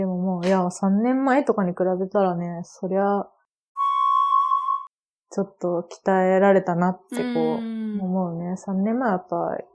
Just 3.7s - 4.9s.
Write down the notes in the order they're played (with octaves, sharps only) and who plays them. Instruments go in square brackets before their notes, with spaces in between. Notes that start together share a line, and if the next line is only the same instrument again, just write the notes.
[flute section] C6 C#6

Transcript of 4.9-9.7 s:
ちょっと鍛えられたなってこう、ん思うね。3年前はやっぱ